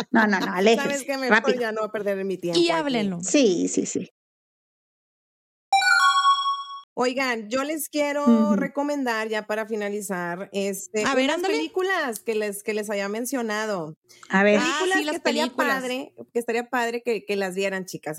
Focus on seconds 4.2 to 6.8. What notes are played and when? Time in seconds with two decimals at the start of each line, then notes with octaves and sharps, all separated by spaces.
5.73 G5
5.82 F#6
5.91 F6
6.00 C#6